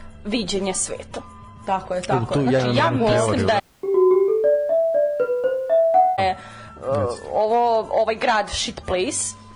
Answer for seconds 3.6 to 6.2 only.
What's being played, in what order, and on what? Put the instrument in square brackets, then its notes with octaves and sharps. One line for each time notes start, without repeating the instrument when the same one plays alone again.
[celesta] G4
F#4
G4
A4
D5
E5
D5
B4
C5
E5
F#5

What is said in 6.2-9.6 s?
je uh, ovo, ovaj grad shit place